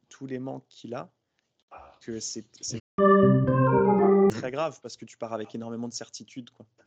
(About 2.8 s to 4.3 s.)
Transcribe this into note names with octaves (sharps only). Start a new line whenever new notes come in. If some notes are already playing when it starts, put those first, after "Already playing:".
G3 D5
C3
C3 C5
A#4
G3
G#4
G3 F4
G4